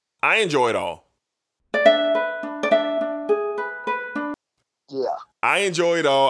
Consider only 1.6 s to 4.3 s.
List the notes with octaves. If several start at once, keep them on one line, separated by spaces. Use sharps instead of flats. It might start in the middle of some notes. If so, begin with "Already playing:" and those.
D5
D4 E5
B4
D4
D5
D4 E5
D4
G#4
B4
B4
D4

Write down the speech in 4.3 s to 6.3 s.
Yeah. I enjoy it all.